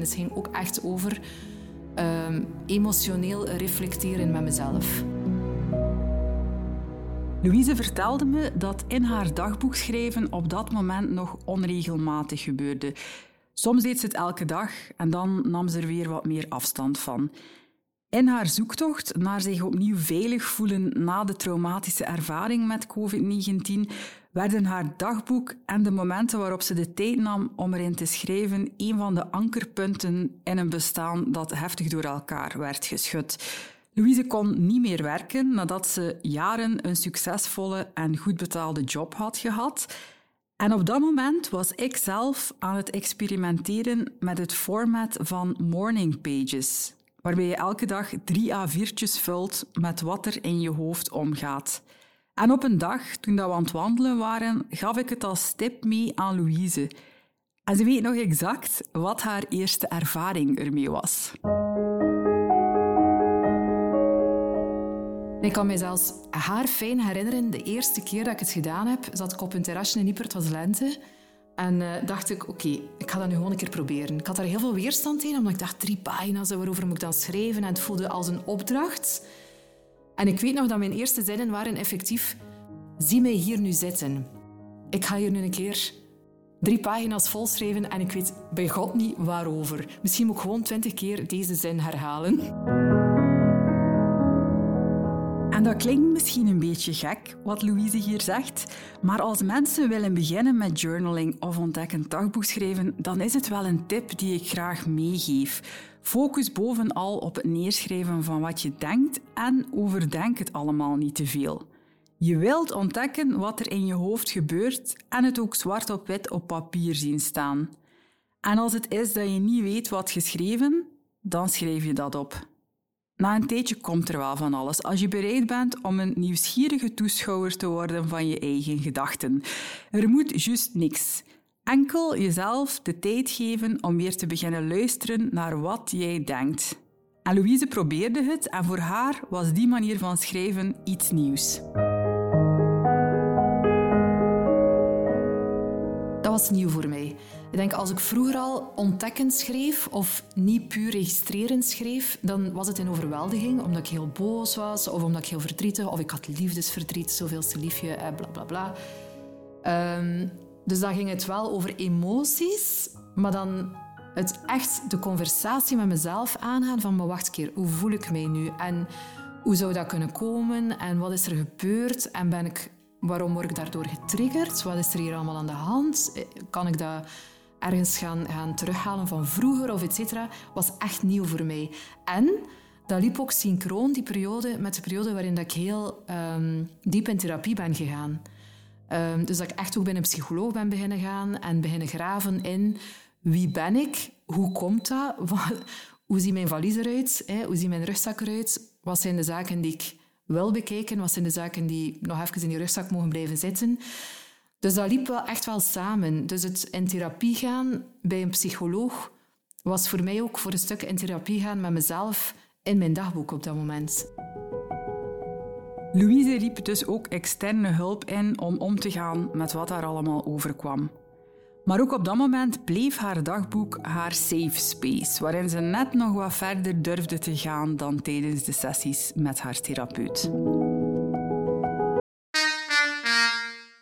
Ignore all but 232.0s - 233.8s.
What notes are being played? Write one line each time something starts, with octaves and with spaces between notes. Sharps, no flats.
D#4
D4
A#3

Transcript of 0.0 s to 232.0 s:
Het ging ook echt over um, emotioneel reflecteren met mezelf. Louise vertelde me dat in haar dagboek schrijven op dat moment nog onregelmatig gebeurde. Soms deed ze het elke dag en dan nam ze er weer wat meer afstand van. In haar zoektocht naar zich opnieuw veilig voelen na de traumatische ervaring met COVID-19 werden haar dagboek en de momenten waarop ze de tijd nam om erin te schrijven een van de ankerpunten in een bestaan dat heftig door elkaar werd geschud. Louise kon niet meer werken nadat ze jaren een succesvolle en goed betaalde job had gehad. En op dat moment was ik zelf aan het experimenteren met het format van morning pages waarbij je elke dag drie A4'tjes vult met wat er in je hoofd omgaat. En op een dag, toen we aan het wandelen waren, gaf ik het als tip mee aan Louise. En ze weet nog exact wat haar eerste ervaring ermee was. Ik kan me zelfs haar fijn herinneren. De eerste keer dat ik het gedaan heb, zat ik op een terrasje in het was lente. En uh, dacht ik, oké, ik ga dat nu gewoon een keer proberen. Ik had daar heel veel weerstand in, omdat ik dacht, drie pagina's, waarover moet ik dan schrijven? En het voelde als een opdracht. En ik weet nog dat mijn eerste zinnen waren effectief... Zie mij hier nu zitten. Ik ga hier nu een keer drie pagina's volschrijven en ik weet bij God niet waarover. Misschien moet ik gewoon twintig keer deze zin herhalen. En dat klinkt misschien een beetje gek, wat Louise hier zegt, maar als mensen willen beginnen met journaling of ontdekkend dagboek schrijven, dan is het wel een tip die ik graag meegeef. Focus bovenal op het neerschrijven van wat je denkt en overdenk het allemaal niet te veel. Je wilt ontdekken wat er in je hoofd gebeurt en het ook zwart op wit op papier zien staan. En als het is dat je niet weet wat geschreven, dan schrijf je dat op. Na een tijdje komt er wel van alles als je bereid bent om een nieuwsgierige toeschouwer te worden van je eigen gedachten. Er moet juist niks. Enkel jezelf de tijd geven om weer te beginnen luisteren naar wat jij denkt. En Louise probeerde het en voor haar was die manier van schrijven iets nieuws. Dat was nieuw voor mij. Ik denk, als ik vroeger al ontdekkend schreef of niet puur registrerend schreef, dan was het een overweldiging, omdat ik heel boos was of omdat ik heel verdrietig of ik had liefdesverdriet, zoveelste liefje, eh, bla bla bla. Ehm, dus dan ging het wel over emoties, maar dan het echt de conversatie met mezelf aangaan van, maar wacht een keer, hoe voel ik mij nu? En hoe zou dat kunnen komen? En wat is er gebeurd? En ben ik, waarom word ik daardoor getriggerd? Wat is er hier allemaal aan de hand? Eh, kan ik dat ergens gaan, gaan terughalen van vroeger of et cetera, was echt nieuw voor mij. En dat liep ook synchroon, die periode, met de periode waarin dat ik heel um, diep in therapie ben gegaan. Um, dus dat ik echt ook bij een psycholoog ben beginnen gaan en beginnen graven in wie ben ik, hoe komt dat, hoe ziet mijn valies eruit, hè? hoe ziet mijn rugzak eruit, wat zijn de zaken die ik wil bekijken, wat zijn de zaken die nog even in die rugzak mogen blijven zitten. Dus dat liep wel echt wel samen. Dus het in therapie gaan bij een psycholoog was voor mij ook voor een stuk in therapie gaan met mezelf in mijn dagboek op dat moment. Louise riep dus ook externe hulp in om om te gaan met wat haar allemaal overkwam. Maar ook op dat moment bleef haar dagboek haar safe space, waarin ze net nog wat verder durfde te gaan dan tijdens de sessies met haar therapeut.